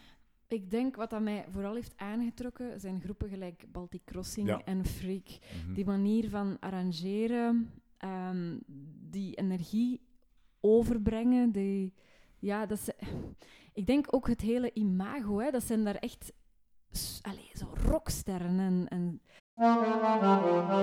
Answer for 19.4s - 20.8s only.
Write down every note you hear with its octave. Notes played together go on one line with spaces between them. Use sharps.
A#3
A3
A3
G3
F3
G3